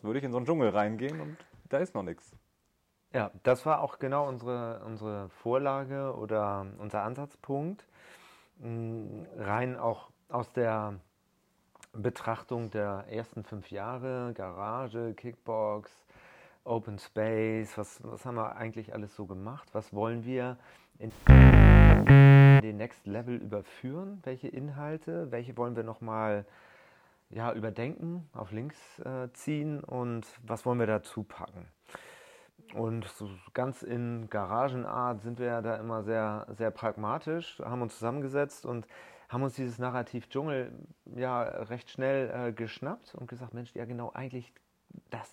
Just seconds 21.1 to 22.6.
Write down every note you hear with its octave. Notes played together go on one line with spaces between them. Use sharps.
C2
G#1
C#3